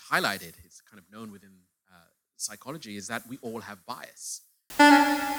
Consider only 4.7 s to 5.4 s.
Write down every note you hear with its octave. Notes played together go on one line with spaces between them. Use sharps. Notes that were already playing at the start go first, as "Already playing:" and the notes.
D4
C#4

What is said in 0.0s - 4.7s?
highlighted, it's kind of known within uh, psychology, is that we all have bias.